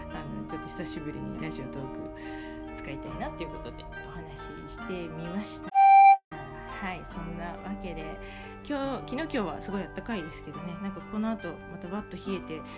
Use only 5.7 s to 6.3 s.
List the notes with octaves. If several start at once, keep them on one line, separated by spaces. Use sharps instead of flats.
G5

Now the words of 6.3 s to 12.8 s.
はいそんなわけで今日昨日今日はすごいあったかいですけどね。なんかこの後またバッと冷えて